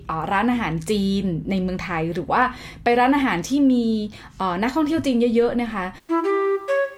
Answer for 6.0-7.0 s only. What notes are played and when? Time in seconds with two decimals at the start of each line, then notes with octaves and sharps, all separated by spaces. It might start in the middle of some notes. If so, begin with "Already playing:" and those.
6.09 E4
6.24 G4
6.68 C#5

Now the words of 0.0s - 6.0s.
ร้านอาหารจีนในเมืองไทยหรือว่าไปร้านอาหารที่มีนักท่องเที่ยวจีนเยอะๆนะคะ